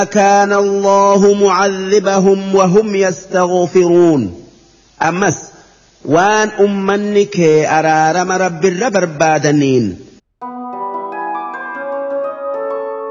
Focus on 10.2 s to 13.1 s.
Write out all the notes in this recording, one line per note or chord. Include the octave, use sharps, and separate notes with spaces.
B3
G3
E4
G#5
D6
C5
C#4
C#5
C#4
D#5
A4
C#6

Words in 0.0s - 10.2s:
كان الله معذبهم وهم يستغفرون أمس وان أمنك أرارم رب الربر بادنين